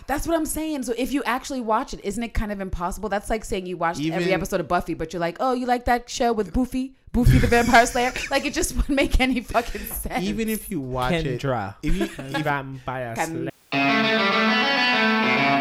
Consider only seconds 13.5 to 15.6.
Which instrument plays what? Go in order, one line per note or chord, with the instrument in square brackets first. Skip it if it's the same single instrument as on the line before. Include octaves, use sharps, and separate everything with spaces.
[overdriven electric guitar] C#3
A3
A3
G3
A3
B3
C#4
B3
A3
B2
C#3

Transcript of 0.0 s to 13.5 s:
That's what I'm saying. So if you actually watch it, isn't it kind of impossible? That's like saying you watched every episode of Buffy, but you're like, oh, you like that show with Buffy, Buffy the Vampire Slayer? like it just wouldn't make any fucking sense. Even if you watch it, Kendra. if you if, Vampire Kendra.